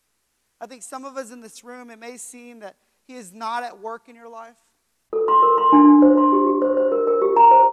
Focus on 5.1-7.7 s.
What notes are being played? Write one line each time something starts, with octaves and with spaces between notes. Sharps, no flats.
A4
C6
A#4
C6
D4
D4
C5
C6
G4
G4
C5
C5
A#4
A#4
G4
A#5
C5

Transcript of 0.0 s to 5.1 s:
I think some of us in this room, it may seem that He is not at work in your life.